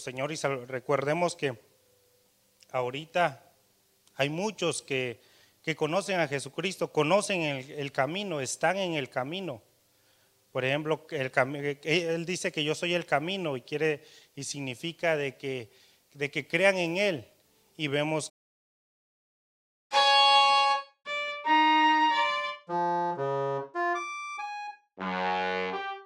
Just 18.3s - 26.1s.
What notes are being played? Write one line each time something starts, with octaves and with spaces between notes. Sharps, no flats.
C#5 G#5
D5
D#4 A#5
D5 C6
F3
C#3
F4
D6
G#5
F#2
G4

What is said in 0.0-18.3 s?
Señor, y recordemos que ahorita hay muchos que, que conocen a Jesucristo, conocen el, camino, están en el camino. Por ejemplo, Él dice que yo soy el camino y quiere y significa de que, de que crean en Él. Y vemos